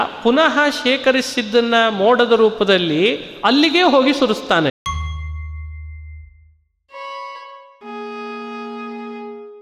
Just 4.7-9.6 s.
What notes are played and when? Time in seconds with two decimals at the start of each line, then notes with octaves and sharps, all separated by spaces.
4.86 G1 D#2 C#6 C7
6.91 C#5 B5
7.83 A#3 G#4